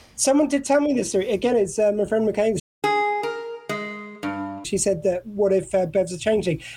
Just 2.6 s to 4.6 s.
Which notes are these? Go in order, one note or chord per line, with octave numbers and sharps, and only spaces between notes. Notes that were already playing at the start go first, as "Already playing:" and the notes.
G#4
A#4
G#3
G2